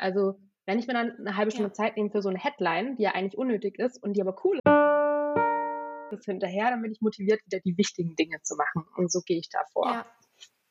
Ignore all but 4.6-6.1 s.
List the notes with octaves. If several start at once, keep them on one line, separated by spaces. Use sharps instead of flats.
D4
A#4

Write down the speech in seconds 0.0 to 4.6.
Also wenn ich mir dann eine halbe Stunde ja. Zeit nehme für so eine Headline, die ja eigentlich unnötig ist und die aber cool